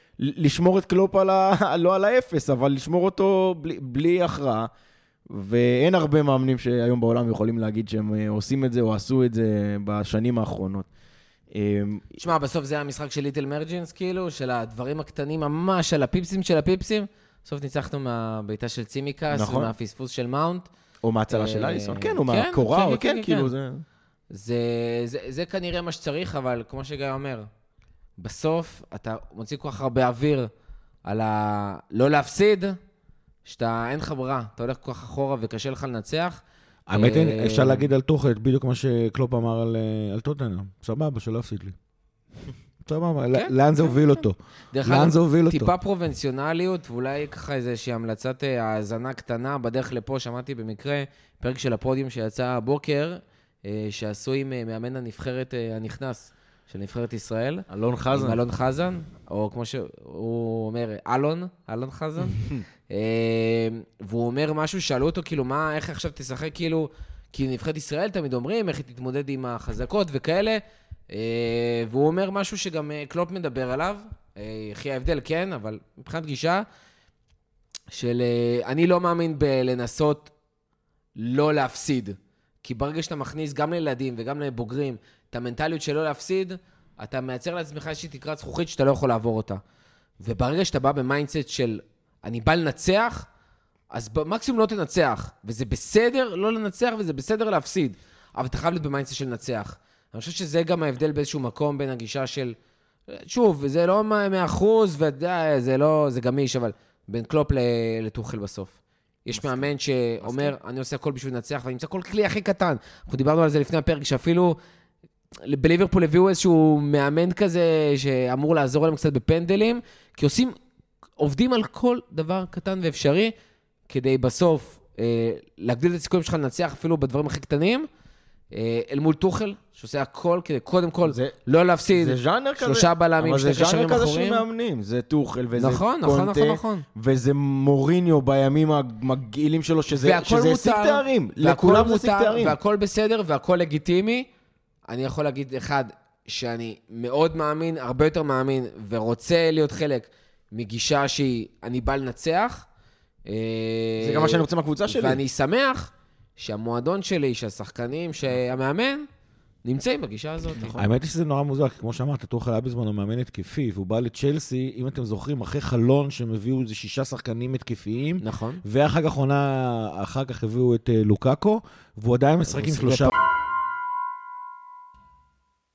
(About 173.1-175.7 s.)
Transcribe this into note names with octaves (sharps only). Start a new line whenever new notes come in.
B5 C6 F6 F#6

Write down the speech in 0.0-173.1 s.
לשמור את קלופ על ה... לא על האפס, אבל לשמור אותו בלי, בלי הכרעה. ואין הרבה מאמנים שהיום בעולם יכולים להגיד שהם אה, עושים את זה או עשו את זה בשנים האחרונות. אמ, שמע, בסוף זה המשחק של little margins, כאילו, של הדברים הקטנים ממש, של הפיפסים של הפיפסים. בסוף ניצחנו מהבעיטה של צימיקס, נכון. ומהפספוס של מאונט. או מההצלה של אה, אליסון, כן, או כן, מהקורה, כן, כן, כן, כאילו, זה... זה, זה, זה כנראה מה שצריך, אבל כמו שגיא אומר, בסוף אתה מוציא כל כך הרבה אוויר על ה... לא להפסיד, שאתה, אין לך ברירה, אתה הולך כל כך אחורה וקשה לך לנצח. האמת היא, אה, אפשר להגיד על תוכן בדיוק מה שקלופ אמר על אה, טוטנאם. סבבה, שלא יפסיד לי. סבבה, כן, לאן זה כן, הוביל כן. אותו? לאן זה הוביל אותו? טיפה פרובנציונליות, ואולי ככה איזושהי המלצת אה, האזנה קטנה בדרך לפה, שמעתי במקרה פרק של הפודיום שיצא הבוקר, שעשו עם מאמן הנבחרת הנכנס. של נבחרת ישראל. אלון חזן. אלון חזן, או כמו שהוא אומר, אלון, אלון חזן. אה, והוא אומר משהו, שאלו אותו, כאילו, מה, איך עכשיו תשחק, כאילו, כי נבחרת ישראל תמיד אומרים, איך היא תתמודד עם החזקות וכאלה. אה, והוא אומר משהו שגם אה, קלופ מדבר עליו, יחי ההבדל, כן, אבל מבחינת גישה, של אני לא מאמין בלנסות לא להפסיד. כי ברגע שאתה מכניס גם לילדים וגם לבוגרים את המנטליות של לא להפסיד, אתה מייצר לעצמך איזושהי תקרת זכוכית שאתה לא יכול לעבור אותה. וברגע שאתה בא ב mindset של אני בא לנצח, אז במקסימום לא תנצח. וזה בסדר לא לנצח וזה בסדר להפסיד, אבל אתה חייב להיות ב mindset של לנצח. אני חושב שזה גם ההבדל באיזשהו מקום בין הגישה של... שוב, זה לא 100% וזה לא, זה גמיש, אבל בין קלופ לטוחל בסוף. יש מסכים. מאמן שאומר, מסכים. אני עושה הכל בשביל לנצח, ואני אמצא כל כלי הכי קטן. אנחנו דיברנו על זה לפני הפרק, שאפילו בליברפול הביאו איזשהו מאמן כזה שאמור לעזור להם קצת בפנדלים, כי עושים, עובדים על כל דבר קטן ואפשרי, כדי בסוף אה, להגדיל את הסיכויים שלך לנצח אפילו בדברים הכי קטנים. אה, אל מול טוחל, שעושה הכל כדי קודם כל זה, לא להפסיד. זה ז'אנר כזה. שלושה בלמים, שתי קשרים אחורים. אבל זה ז'אנר כזה של מאמנים. זה טוחל וזה נכון, נכון קונטה. נכון, נכון, נכון. וזה מוריניו בימים המגעילים שלו, שזה השיג תארים. לכולם זה השיג תארים. והכל בסדר והכל לגיטימי. אני יכול להגיד, אחד, שאני מאוד מאמין, הרבה יותר מאמין, ורוצה להיות חלק מגישה שהיא, אני בא לנצח. זה גם מה שאני רוצה מהקבוצה שלי. ואני שמח שהמועדון שלי, שהשחקנים, שהמאמן, נמצאים בגישה הזאת, נכון. האמת היא שזה נורא מוזר, כי כמו שאמרת, טוחל היה בזמנו מאמן התקפי, והוא בא לצ'לסי, אם אתם זוכרים, אחרי חלון שהם הביאו איזה שישה שחקנים התקפיים. נכון. ואחר כך עונה, אחר כך הביאו את uh, לוקאקו, והוא עדיין משחק עם שלושה...